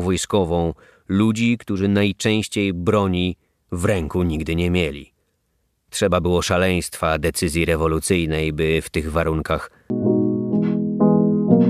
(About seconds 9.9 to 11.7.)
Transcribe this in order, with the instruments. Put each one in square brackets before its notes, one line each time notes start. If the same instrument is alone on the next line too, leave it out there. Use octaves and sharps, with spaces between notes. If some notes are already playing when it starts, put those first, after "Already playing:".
Already playing: [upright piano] B2 G#3 D#4 F#4
B2 G#3 D#4 F#4
E3 G#3 B3
E3 G#3 B3
B2 F#3 A#3